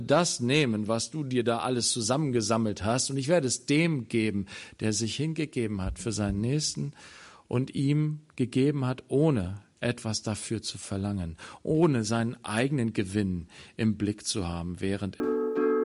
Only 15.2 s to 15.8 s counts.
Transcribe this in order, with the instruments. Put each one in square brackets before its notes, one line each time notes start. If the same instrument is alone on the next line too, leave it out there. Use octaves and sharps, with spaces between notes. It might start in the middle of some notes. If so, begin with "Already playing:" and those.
Already playing: [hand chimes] B3 D4 F#4 A4
B3 D4 F#4 A4